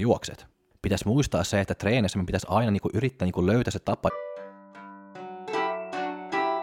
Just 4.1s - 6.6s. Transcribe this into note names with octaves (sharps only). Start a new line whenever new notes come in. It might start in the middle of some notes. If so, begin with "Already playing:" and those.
Already playing: B4 D5
G2
G2
F#3
A4
F#2 E4 G4
F#3 D4 F#4
F#2 E4 G4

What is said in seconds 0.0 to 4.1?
juokset pitäisi muistaa se, että treeneissä me pitäisi aina niin yrittää niin löytää se tapa,